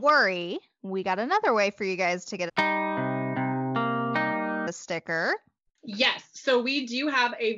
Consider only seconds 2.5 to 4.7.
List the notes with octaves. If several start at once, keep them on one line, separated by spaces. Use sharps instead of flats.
G3 D#4
C3
C3
A#3
G3 D#4